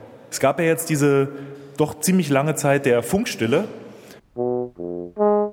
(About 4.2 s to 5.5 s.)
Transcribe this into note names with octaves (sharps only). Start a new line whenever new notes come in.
B2
F2
G#3